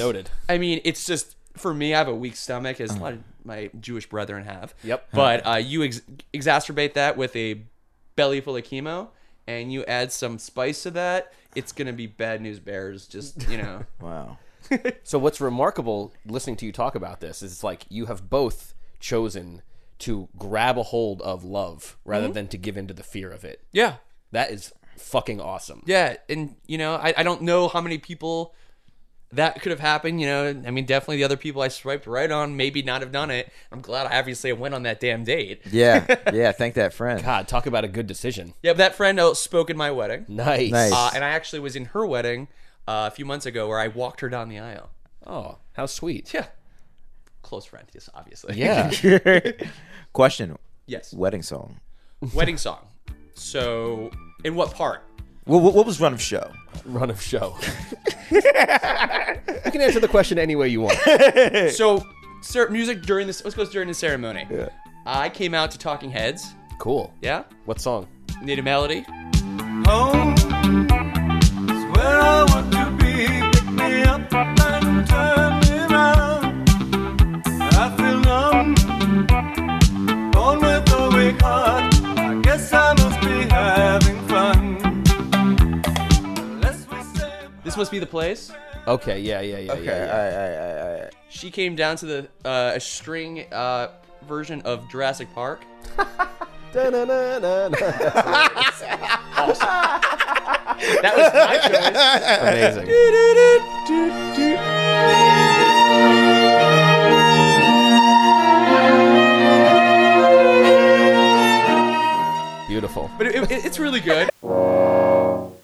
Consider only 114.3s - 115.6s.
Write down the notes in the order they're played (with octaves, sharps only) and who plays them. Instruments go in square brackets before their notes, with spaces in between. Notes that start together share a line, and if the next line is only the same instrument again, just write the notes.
[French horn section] F#2 A#2 D#3 C#5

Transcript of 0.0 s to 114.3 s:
Noted. I mean, it's just for me. I have a weak stomach, as uh-huh. a lot of my Jewish brethren have. Yep. Uh-huh. But uh, you ex- exacerbate that with a belly full of chemo, and you add some spice to that. It's gonna be bad news bears. Just you know. Wow. So what's remarkable listening to you talk about this is it's like you have both chosen to grab a hold of love rather than to give in to the fear of it. yeah. That is fucking awesome. Yeah, and you know, I, I don't know how many people that could have happened. You know, I mean, definitely the other people I swiped right on maybe not have done it. I'm glad I obviously went on that damn date. Yeah. Yeah. Thank that friend. God, talk about a good decision. Yeah, but that friend uh, spoke in my wedding, Nice. Nice. uh, and I actually was in her wedding uh, a few months ago where I walked her down the aisle. Oh, how sweet. Yeah, close friend, yes, obviously. Yeah. Question. yes. Wedding song. Wedding song. So, in what part? What, what, what was run of show? Run of show. you can answer the question any way you want. So, sir, music during this. Let's go during the ceremony. Yeah. I came out to Talking Heads. Cool. Yeah. What song? Naive Melody. Home This must be the place. Okay. Yeah. Yeah. Yeah. Okay. Yeah. yeah. All right. All right. All right. All right. She came down to the uh, a string uh, version of Jurassic Park. That was my choice. Amazing. Beautiful. But it, it- it's really good.